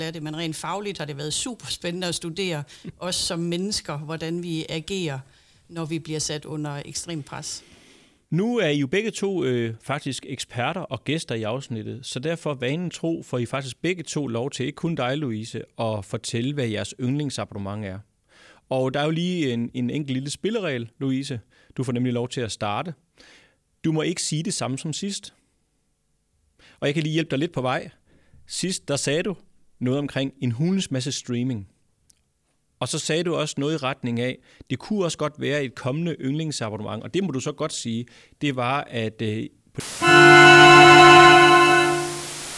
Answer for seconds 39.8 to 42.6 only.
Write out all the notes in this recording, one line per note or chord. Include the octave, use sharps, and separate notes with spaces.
D3 F4 F#5 C6 E6 F#6